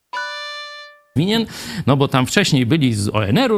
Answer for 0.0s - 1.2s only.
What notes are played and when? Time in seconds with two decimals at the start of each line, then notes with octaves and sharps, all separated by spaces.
0.13 D5 B5 F#6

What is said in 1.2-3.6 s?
winien, no bo tam wcześniej byli z ONR-u